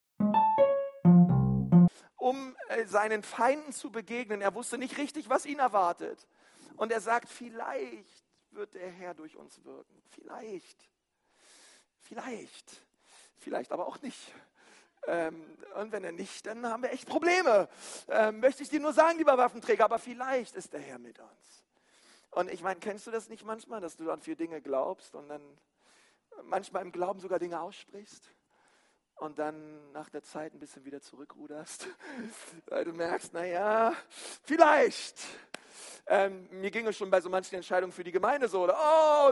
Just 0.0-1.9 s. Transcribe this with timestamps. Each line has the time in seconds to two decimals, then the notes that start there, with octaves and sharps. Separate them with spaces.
0.20 G#3
0.34 A5
0.58 C#5
1.05 F3
1.29 C2
1.72 F3